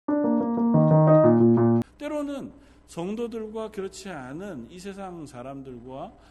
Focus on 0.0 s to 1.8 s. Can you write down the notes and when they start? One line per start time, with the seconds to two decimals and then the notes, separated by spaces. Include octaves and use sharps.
0.08 D4
0.24 A#3
0.41 A#3
0.57 A#3
0.74 D#3
0.91 D#3
1.07 D#4
1.24 A#2
1.40 A#2
1.57 A#2